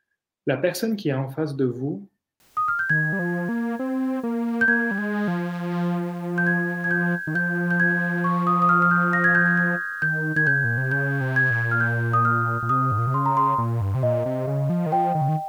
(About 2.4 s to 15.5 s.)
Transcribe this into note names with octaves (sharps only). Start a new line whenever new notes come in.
D#6
F6
G6
D#3 G#6
G3
F3
A#3
C4
A#3
G6
A#3 G#6
G3
G#3
F3
G6
G#6
G#6
G6
D#3
F3 G6
G6
G#6
C#6
D#6
D#6
F6
F6
G6
A#6
G#6
G6
G#6
G#6
D#3 G6
D#3 G#6
C#3 G6
A#2
C3
C#3 G6
C3
G#6
A#2
F6
G6
D#6
F6
A#2
C3 D#6
G#2
A#2
C3
C#3 C6
A#5
C6
A#2
G2
C3
A#2 D#5
C3
C#3
F3
D#3
F3 G5
D#3
C#3
D#3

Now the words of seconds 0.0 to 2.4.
La personne qui est en face de vous